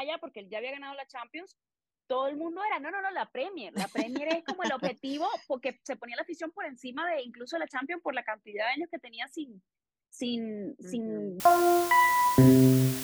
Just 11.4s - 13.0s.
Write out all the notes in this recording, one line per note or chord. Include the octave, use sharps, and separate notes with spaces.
F4
B5
C3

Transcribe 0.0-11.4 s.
allá, porque él ya había ganado la Champions, todo el mundo era, no, no, no, la Premier. La Premier es como el objetivo, porque se ponía la afición por encima de incluso la Champions por la cantidad de años que tenía sin, sin, sin